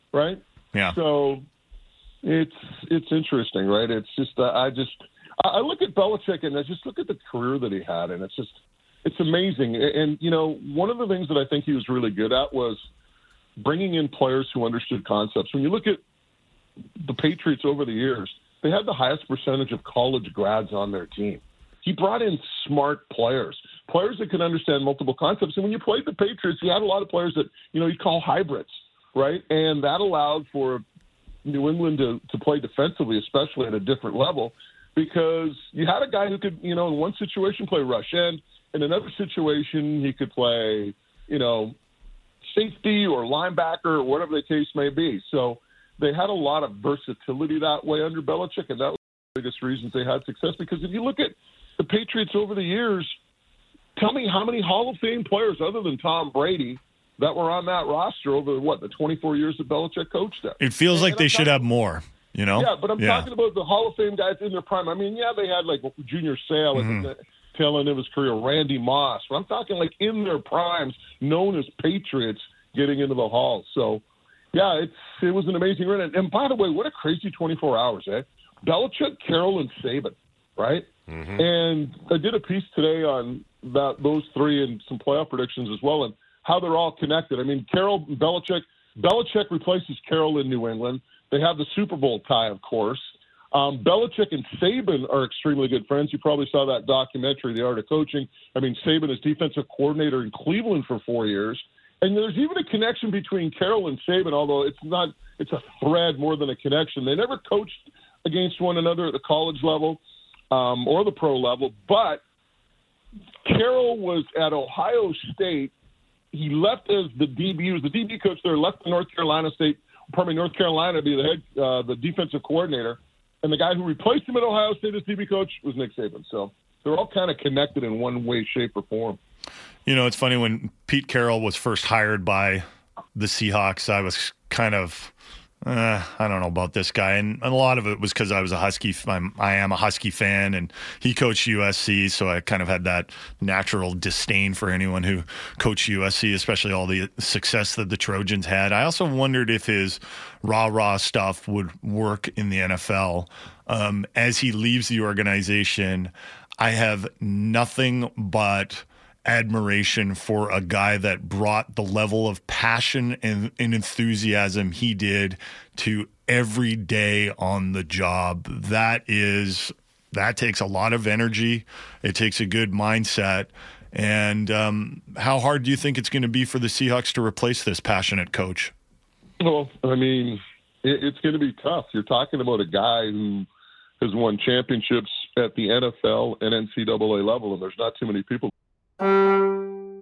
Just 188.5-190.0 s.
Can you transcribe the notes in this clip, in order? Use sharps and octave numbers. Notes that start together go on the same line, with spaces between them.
G3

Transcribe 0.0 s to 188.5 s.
right? Yeah. So it's it's interesting, right? It's just uh, I just I I look at Belichick and I just look at the career that he had, and it's just it's amazing. And you know, one of the things that I think he was really good at was bringing in players who understood concepts. When you look at the Patriots over the years, they had the highest percentage of college grads on their team. He brought in smart players, players that could understand multiple concepts. And when you played the Patriots, you had a lot of players that you know you call hybrids, right? And that allowed for New England to, to play defensively, especially at a different level, because you had a guy who could, you know, in one situation play rush end, in another situation he could play, you know, safety or linebacker or whatever the case may be. So they had a lot of versatility that way under Belichick, and that was the biggest reasons they had success. Because if you look at the Patriots over the years, tell me how many Hall of Fame players other than Tom Brady that were on that roster over what the 24 years that Belichick coached them. It feels like And they I'm should talking- have more. You know. Yeah, but I'm talking about the Hall of Fame guys in their prime. I mean, yeah, they had like Junior Seau mm-hmm. the tail end of his career, Randy Moss. But I'm talking like in their primes, known as Patriots, getting into the Hall. So, yeah, it's it was an amazing run. And, and by the way, what a crazy 24 hours, eh? Belichick, Carroll, and Saban, right? And I did a piece today on that those three and some playoff predictions as well, and how they're all connected. I mean, Carroll, Belichick. Belichick replaces Carroll in New England. They have the Super Bowl tie, of course. Um, Belichick and Saban are extremely good friends. You probably saw that documentary, The Art of Coaching. I mean, Saban is defensive coordinator in Cleveland for four years. And there's even a connection between Carroll and Saban, although it's not, it's a thread more than a connection. They never coached against one another at the college level um, or the pro level, but Carroll was at Ohio State. He left as the DB. He was the DB coach there. Left to North Carolina State, probably North Carolina, to be the head, uh, the defensive coordinator. And the guy who replaced him at Ohio State as DB coach was Nick Saban. So they're all kind of connected in one way, shape, or form. You know, it's funny when Pete Carroll was first hired by the Seahawks, I was kind of, uh, I don't know about this guy. And a lot of it was because I was a Husky, I'm, I am a Husky fan, and he coached USC. So I kind of had that natural disdain for anyone who coached USC, especially all the success that the Trojans had. I also wondered if his rah rah stuff would work in the NFL. Um, as he leaves the organization, I have nothing but admiration for a guy that brought the level of passion and, and, enthusiasm he did to every day on the job. That is that takes a lot of energy. It takes a good mindset. And um, how hard do you think it's going to be for the Seahawks to replace this passionate coach? Well, I mean, it, it's going to be tough. You're talking about a guy who has won championships at the NFL and NCAA level, and there's not too many people